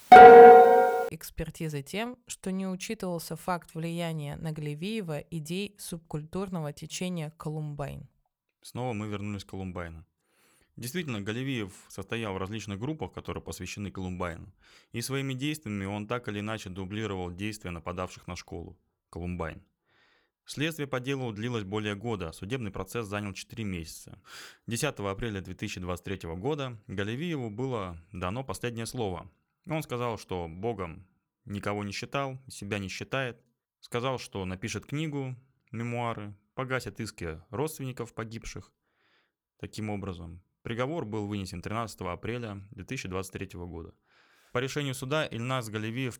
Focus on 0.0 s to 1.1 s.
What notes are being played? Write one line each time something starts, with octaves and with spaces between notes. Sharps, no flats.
A#4 C5 F#5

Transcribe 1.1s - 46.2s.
экспертизы тем, что не учитывался факт влияния на Глевиева идей субкультурного течения Колумбайн. Снова мы вернулись к Колумбайну. Действительно, Галевиев состоял в различных группах, которые посвящены Колумбайну, и своими действиями он так или иначе дублировал действия нападавших на школу– Колумбайн. Следствие по делу длилось более года, судебный процесс занял 4 месяца. 10 апреля 2023 года Галевиеву было дано последнее слово. Он сказал, что Богом никого не считал, себя не считает. Сказал, что напишет книгу, мемуары, погасит иски родственников погибших. Таким образом, приговор был вынесен 13 апреля 2023 года. По решению суда Ильнас Галевиев